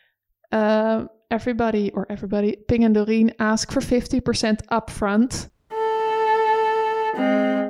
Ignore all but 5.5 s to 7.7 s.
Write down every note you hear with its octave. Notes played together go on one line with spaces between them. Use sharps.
A4
G#3 C4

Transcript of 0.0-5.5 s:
uh, everybody or everybody, Ping and Doreen, ask for fifty percent upfront.